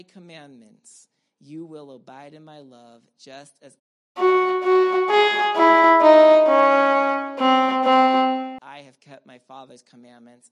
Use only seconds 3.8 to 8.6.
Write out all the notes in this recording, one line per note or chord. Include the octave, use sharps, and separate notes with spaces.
F#4
F#4
G#4
E4
D#4
C#4
C4
C4